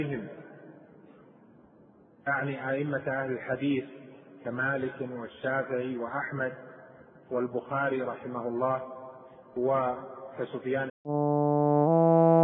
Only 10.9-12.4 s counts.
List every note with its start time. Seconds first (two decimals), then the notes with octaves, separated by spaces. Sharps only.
11.08 D3
11.87 E3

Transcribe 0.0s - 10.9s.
بهم. أعني أئمة أهل الحديث كمالك والشافعي وأحمد والبخاري رحمه الله وكسفيان